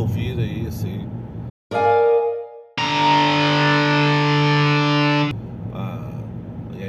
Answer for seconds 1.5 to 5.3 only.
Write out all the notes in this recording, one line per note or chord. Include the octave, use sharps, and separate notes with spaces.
A#4 D5 D#5 F5 G#5
D3 A#5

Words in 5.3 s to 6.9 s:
Ah, é